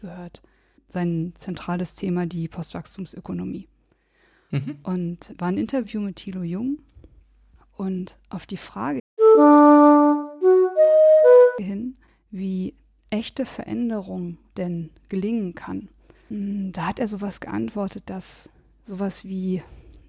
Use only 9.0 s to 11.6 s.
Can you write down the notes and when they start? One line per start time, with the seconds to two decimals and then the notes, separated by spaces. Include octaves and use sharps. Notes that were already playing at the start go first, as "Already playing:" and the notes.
9.19 A4
9.36 D4
10.42 F#4
10.76 D#5
11.23 B4